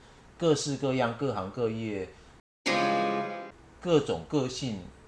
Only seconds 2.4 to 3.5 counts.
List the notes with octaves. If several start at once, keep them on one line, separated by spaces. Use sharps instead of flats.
C#3 E3 F3 G3 G#3 B4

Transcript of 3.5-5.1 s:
各种个性，